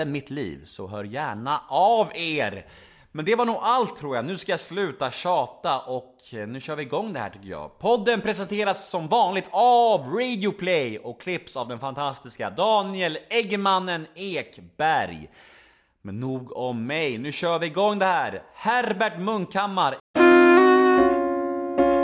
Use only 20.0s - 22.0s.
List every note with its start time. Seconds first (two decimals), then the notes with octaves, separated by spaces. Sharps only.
20.16 C4 D#4 F4
20.57 F#4
20.98 C#4 F4
21.78 C#4 F4